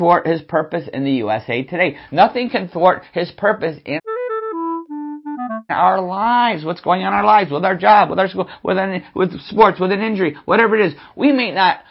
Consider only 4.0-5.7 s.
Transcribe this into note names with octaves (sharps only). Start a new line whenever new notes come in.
A4
B4
A4
A4
E4
D4
D4
B3
A3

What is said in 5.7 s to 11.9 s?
our lives. What's going on in our lives, with our job, with our school, with, any, with sports, with an injury, whatever it is. We may not